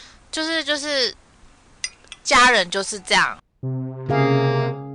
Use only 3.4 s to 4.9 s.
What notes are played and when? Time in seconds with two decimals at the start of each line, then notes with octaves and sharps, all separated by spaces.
3.63 C3
4.09 C#3 A#3 G#4 F5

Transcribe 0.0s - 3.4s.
就是就是，家人就是这样。